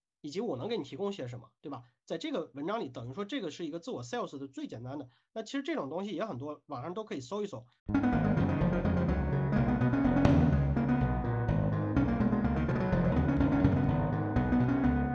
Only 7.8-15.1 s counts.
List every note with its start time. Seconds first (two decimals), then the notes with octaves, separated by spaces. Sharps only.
7.89 G#2
7.94 C#4
8.03 B3
8.12 G#1 A#3
8.24 G#3
8.37 F#2 C#3 F3
8.49 D#3
8.61 F#1 F3
8.73 F3
8.84 F2 C#3 G#3
8.97 F3
9.08 C#2 F#3
9.32 C#3
9.52 G#3
9.56 B1 A#3
9.68 B3
9.81 B2 B3
9.93 C#4
10.04 F1 B3
10.16 C#4
10.28 D#2 C#3 C#4
10.40 B3
10.52 C#2 G#3
10.76 C#3 A#3
10.89 B3
11.00 B1
11.24 A#2
11.48 G#1
11.72 G#2
11.96 B1 C#4
12.08 A#3
12.20 B2 G#3
12.32 G#3
12.44 C#2 A#3
12.56 D#3
12.68 B2 F3
12.75 G#3
12.80 F#3
12.92 F1 F3
13.04 F#3
13.16 D#2 C#3 B3
13.28 C#4
13.39 G#1 C#4
13.52 C#4
13.64 F#2 C#3 C#4
13.72 A#3
13.76 B3
13.88 G#1
14.12 G#2
14.36 B1 B3
14.52 B3
14.60 B2
14.68 C#4
14.83 C#2 B3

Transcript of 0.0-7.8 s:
以及我能给你提供些什么，对吧？在这个文章里，等于说这个是一个自我 sales 的最简单的。那其实这种东西也很多，网上都可以搜一搜。